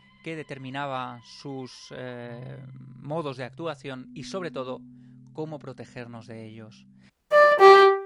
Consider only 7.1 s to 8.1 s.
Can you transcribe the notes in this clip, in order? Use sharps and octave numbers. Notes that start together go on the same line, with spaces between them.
D5
G4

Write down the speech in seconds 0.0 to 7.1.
que determinaba sus modos de actuación y sobre todo cómo protegernos de ellos.